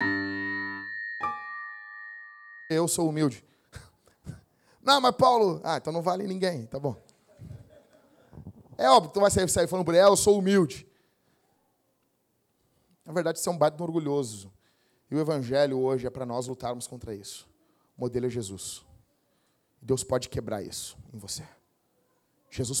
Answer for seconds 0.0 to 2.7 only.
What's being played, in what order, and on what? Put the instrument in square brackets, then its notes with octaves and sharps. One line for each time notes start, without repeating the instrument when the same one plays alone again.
[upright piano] G2 [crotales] A6 A#6
[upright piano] G#5 D6